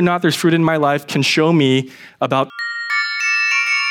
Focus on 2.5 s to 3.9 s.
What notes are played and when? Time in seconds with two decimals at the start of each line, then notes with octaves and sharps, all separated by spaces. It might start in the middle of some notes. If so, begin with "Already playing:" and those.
Already playing: D6 F6
2.59 A#6
2.90 D6 F6 A6 C#7
3.20 C#7 E7
3.51 C#6 F6 D7 F7
3.67 C#7 E7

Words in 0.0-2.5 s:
or not there's fruit in my life can show me about